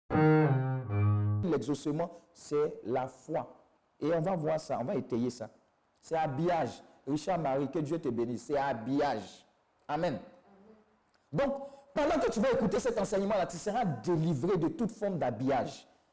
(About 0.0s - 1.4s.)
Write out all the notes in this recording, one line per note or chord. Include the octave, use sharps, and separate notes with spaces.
D#3
C3
G#2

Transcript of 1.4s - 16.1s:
l'exaucement, c'est la foi. Et on va voir ça, on va étayer ça. C'est habillage. Richard Marie, que Dieu te bénisse. C'est habillage. Amen. Donc, pendant que tu vas écouter cet enseignement-là, tu seras délivré de toute forme d'habillage.